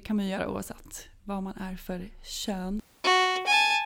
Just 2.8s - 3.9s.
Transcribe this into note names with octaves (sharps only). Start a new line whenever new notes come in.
F#4
G#5 A5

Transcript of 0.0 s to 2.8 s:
kan man göra oavsett vad man är för kön